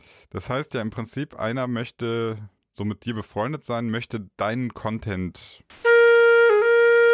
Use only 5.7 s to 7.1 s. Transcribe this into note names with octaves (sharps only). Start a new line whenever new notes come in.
A#4
G#4
A#4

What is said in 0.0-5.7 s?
Das heißt ja im Prinzip, einer möchte so mit dir befreundet sein, möchte deinen Content